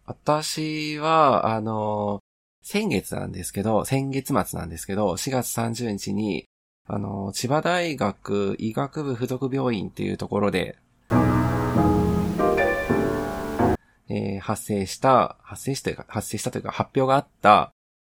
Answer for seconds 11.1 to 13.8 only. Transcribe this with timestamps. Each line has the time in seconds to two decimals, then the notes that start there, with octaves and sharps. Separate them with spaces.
11.11 B1 E2 G#2 G#3 D6
11.75 E1 G#2 E3 F3 G#4
12.38 F4 G4 A#4 D#5
12.57 B4 C#5 G5 A6 D7
12.89 D2 G3 A3
13.59 A1 E2 D#3 F#4 F5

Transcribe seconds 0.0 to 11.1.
私は、あの、先月なんですけど、先月末なんですけど、4月30日に、あの、千葉大学医学部附属病院っていうところで、